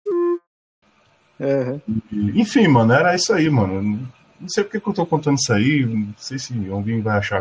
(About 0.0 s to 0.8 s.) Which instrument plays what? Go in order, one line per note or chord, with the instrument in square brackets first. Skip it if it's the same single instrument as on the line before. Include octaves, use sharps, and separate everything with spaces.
[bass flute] G#4
F4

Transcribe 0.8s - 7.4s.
Aham. E, enfim, mano, era isso aí, mano. Não sei porque que eu tô contando isso aí, não sei se alguém vai achar